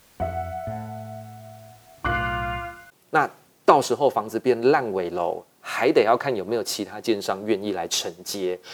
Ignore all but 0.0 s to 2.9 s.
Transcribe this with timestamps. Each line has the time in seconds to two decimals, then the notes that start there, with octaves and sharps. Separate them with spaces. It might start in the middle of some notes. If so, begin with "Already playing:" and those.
0.20 F2 E5 F#5
0.67 A2
2.05 B1 A2 F4 D6 F#6 C7